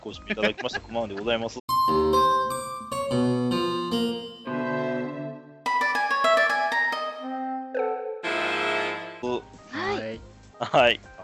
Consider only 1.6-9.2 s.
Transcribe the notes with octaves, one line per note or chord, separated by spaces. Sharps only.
C6
D#2
C5
D6
C#5
B2
F3
A#3
B2 D3 C5 E5
B5
D5
G#5
C#5
E5
D5
G#5
A#5
D#5
C4
A4 B4 C5 F#5
G#2 F3 G#3 A#3 E4 E5